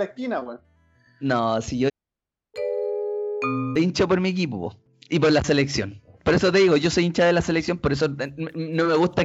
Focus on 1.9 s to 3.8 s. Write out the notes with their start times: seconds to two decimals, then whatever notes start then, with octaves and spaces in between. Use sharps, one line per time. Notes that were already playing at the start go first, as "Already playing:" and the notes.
2.56 G#4 B4 D5
3.42 B2 C4